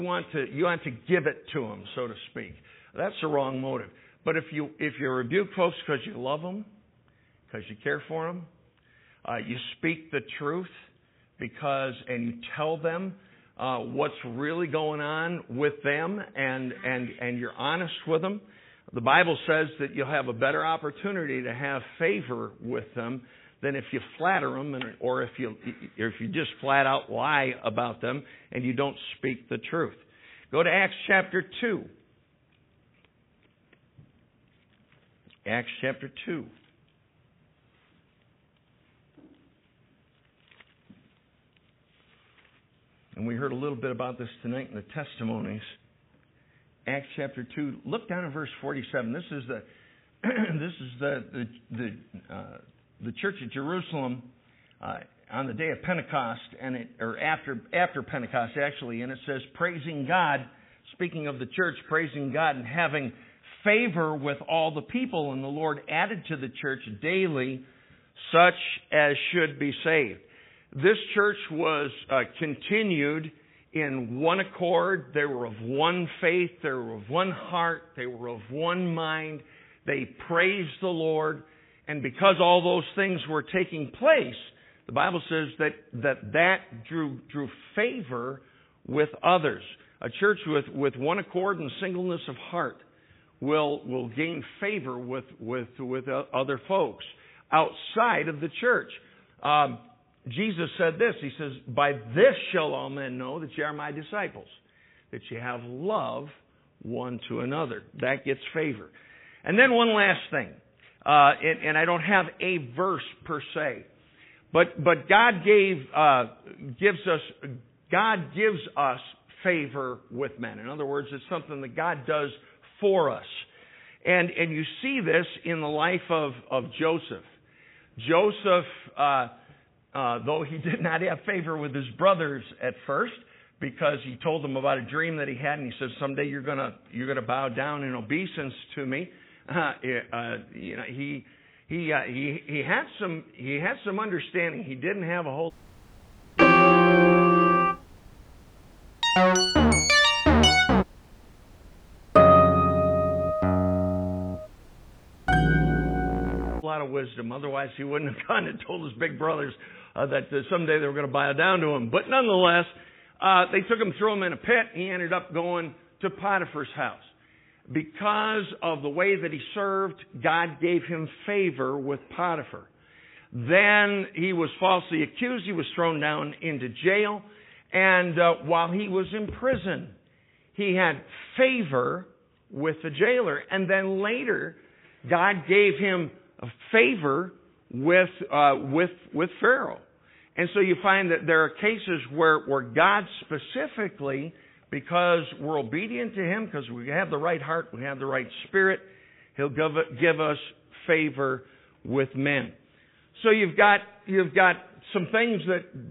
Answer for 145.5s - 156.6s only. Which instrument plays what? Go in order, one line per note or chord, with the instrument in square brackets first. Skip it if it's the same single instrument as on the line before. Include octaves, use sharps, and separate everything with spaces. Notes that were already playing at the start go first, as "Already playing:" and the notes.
[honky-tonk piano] E3 C4 C#5 [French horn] F3 [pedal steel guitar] G4
[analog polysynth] A#5
F#3
F#6
D#2
C#7
D5
A#5
D#2
F#5
C2
[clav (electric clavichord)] F2 C#3 F#3 [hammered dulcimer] D#5
[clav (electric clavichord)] F#2
[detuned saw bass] A#1 [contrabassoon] F#2 [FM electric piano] D#3 F#6 [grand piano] F#5 G6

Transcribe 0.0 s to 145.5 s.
want to, you want to give it to them, so to speak. That's the wrong motive. But if you, if you rebuke folks because you love them, because you care for them, uh, you speak the truth because, and you tell them uh, what's really going on with them and, and, and you're honest with them, the Bible says that you'll have a better opportunity to have favor with them than if you flatter them and, or if you, if you just flat out lie about them and you don't speak the truth. Go to Acts chapter 2. Acts chapter 2. And we heard a little bit about this tonight in the testimonies. Acts chapter 2. Look down at verse 47. This is the, this is the, the, the, uh, the church at Jerusalem uh, on the day of Pentecost, and it, or after, after Pentecost actually, and it says, praising God, speaking of the church, praising God and having favor with all the people, and the Lord added to the church daily such as should be saved. This church was uh, continued in one accord. They were of one faith. They were of one heart. They were of one mind. They praised the Lord. And because all those things were taking place, the Bible says that that, that drew, drew favor with others. A church with, with one accord and singleness of heart will, will gain favor with, with, with other folks outside of the church. Um, Jesus said this. He says, by this shall all men know that you are my disciples, that you have love one to another. That gets favor. And then one last thing, uh, and, and, I don't have a verse per se, but but God gave uh, gives us God gives us favor with men. In other words, it's something that God does for us, and and you see this in the life of of Joseph. Joseph. Uh, uh, though he did not have favor with his brothers at first because he told them about a dream that he had and he said someday you're to you're to bow down in obeisance to me uh, uh, you know he he, uh, he he had some he had some understanding he didn't have a whole